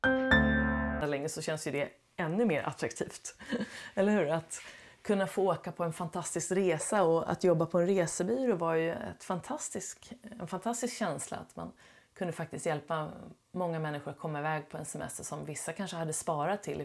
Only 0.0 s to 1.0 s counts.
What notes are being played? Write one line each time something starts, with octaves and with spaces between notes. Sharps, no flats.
C4 G6
D2 A6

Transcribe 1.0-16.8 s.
här länge så känns ju det ännu mer attraktivt. Eller hur? Att kunna få åka på en fantastisk resa och att jobba på en resebyrå var ju ett fantastisk, en fantastisk känsla. Att man kunde faktiskt hjälpa många människor att komma iväg på en semester som vissa kanske hade sparat till i